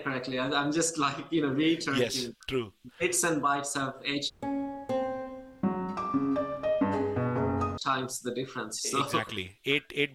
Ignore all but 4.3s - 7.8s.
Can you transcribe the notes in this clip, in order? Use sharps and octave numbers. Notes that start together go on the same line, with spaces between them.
C#4
C4
F#3
D6
C#3
D5
D#5
G2
G#4
B2
F#1
D#6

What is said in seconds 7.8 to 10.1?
times the difference. So. Exactly, eight eight